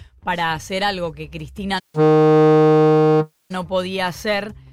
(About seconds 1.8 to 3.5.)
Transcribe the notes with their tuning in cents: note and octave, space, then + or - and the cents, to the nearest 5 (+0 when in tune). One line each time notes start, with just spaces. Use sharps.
D#3 -10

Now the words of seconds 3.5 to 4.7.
no podía hacer,